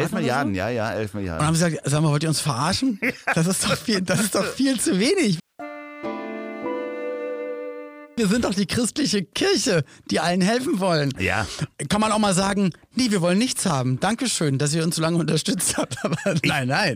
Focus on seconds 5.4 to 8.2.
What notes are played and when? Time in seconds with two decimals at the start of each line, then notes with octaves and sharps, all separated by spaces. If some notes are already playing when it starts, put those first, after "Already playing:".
5.59 D4 F5
6.03 A3 C4 E4 F4 D5 B5
6.62 C#4 E4 B4 B5